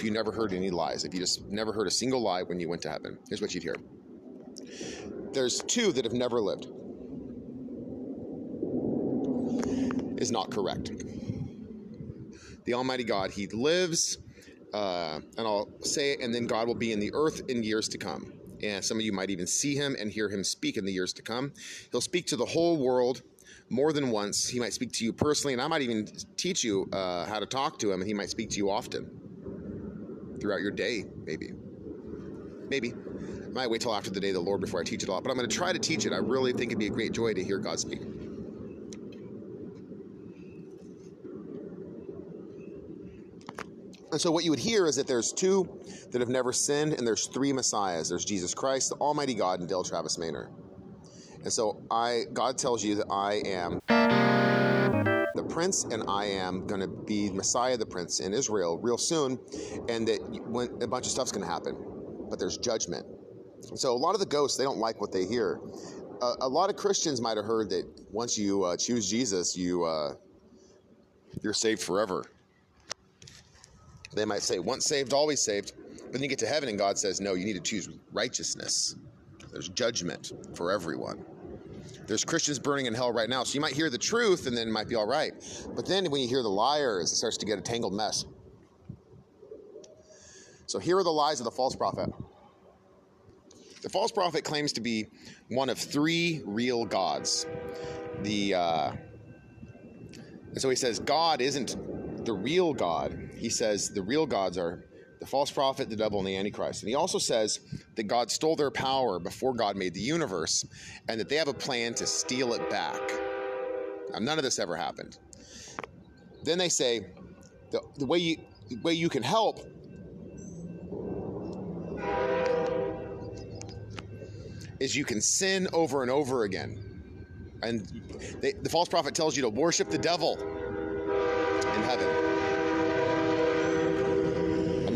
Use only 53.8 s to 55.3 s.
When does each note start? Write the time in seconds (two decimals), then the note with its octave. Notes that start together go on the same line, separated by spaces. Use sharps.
53.90 G#2 A#3 D5 E5 F5 A5
54.11 C3 F3 G3 G#3
54.93 G#2 C#4 D#4
55.06 E4 G4 D5 E5 G6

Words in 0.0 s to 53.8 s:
you never heard any lies, if you just never heard a single lie when you went to heaven. Here's what you'd hear there's two that have never lived. is not correct. The Almighty God, He lives, uh, and I'll say it, and then God will be in the earth in years to come. And some of you might even see Him and hear Him speak in the years to come. He'll speak to the whole world more than once. He might speak to you personally, and I might even teach you uh, how to talk to Him, and He might speak to you often throughout your day, maybe. Maybe. I might wait till after the day of the Lord before I teach it all, but I'm going to try to teach it. I really think it'd be a great joy to hear God speak. And so, what you would hear is that there's two that have never sinned, and there's three messiahs. There's Jesus Christ, the Almighty God, and Dale Travis Maynard. And so, I God tells you that I am